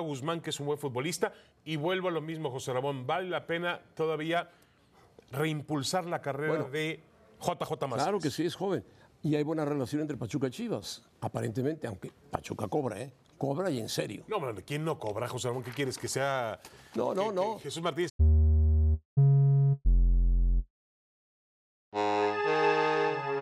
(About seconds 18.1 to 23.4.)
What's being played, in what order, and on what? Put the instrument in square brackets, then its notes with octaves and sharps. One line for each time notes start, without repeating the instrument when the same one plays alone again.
[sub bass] D#2
C#3
F1
[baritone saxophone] G#2 [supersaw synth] G#4 A5 E7
[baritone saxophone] D#3
[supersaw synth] C#3